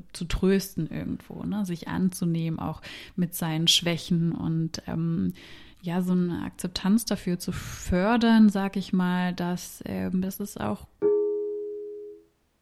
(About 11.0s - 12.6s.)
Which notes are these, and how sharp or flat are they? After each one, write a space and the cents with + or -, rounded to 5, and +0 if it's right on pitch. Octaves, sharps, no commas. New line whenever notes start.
E4 +0 G#4 +0